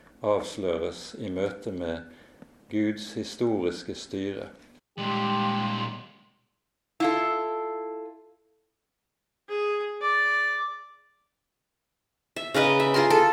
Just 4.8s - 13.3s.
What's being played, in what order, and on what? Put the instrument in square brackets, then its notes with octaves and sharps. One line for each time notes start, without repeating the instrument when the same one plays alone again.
[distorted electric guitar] A#2 G3 [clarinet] G#3 [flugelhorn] G4 [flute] C6
[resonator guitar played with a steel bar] E4 F4 A4
[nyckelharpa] G#4
D5
[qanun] E5
C#3 A#4 B4 D#5
E5
F4 G#4 A#4 C6
A4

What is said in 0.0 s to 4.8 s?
avsløres i møte med Guds historiske styre.